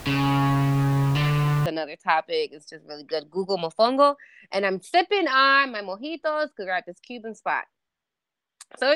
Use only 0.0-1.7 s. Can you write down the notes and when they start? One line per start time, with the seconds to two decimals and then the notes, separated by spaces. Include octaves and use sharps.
0.07 C#3
1.15 D3